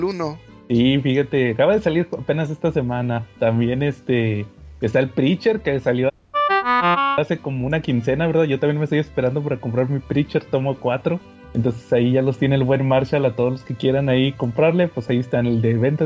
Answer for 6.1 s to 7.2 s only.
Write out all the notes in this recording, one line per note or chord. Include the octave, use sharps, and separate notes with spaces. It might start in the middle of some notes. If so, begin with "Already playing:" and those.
D5
G4
B3
F3
C#4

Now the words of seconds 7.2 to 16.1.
hace como una quincena, ¿verdad? Yo también me estoy esperando para comprar mi Preacher tomo 4. Entonces ahí ya los tiene el buen Marshall a todos los que quieran ahí comprarle, pues ahí están el de venta